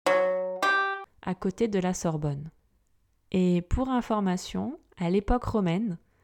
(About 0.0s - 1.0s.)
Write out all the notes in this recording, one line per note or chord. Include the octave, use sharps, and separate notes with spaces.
F#3
G4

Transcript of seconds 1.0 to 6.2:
à côté de la Sorbonne. Et pour information, à l'époque romaine,